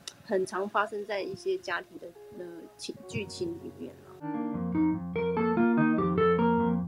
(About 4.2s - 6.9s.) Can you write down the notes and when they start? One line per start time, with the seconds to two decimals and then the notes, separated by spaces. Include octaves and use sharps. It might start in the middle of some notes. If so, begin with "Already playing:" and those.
Already playing: D#3 D4
4.34 A#3
4.54 F2
4.75 F2 D#4
4.95 F2
5.16 F2 A#4
5.37 A#3 A4
5.57 A#3 F4
5.77 D#3 D#4
5.98 F2 G4
6.18 F2 A4
6.38 A#3 A#4
6.60 F2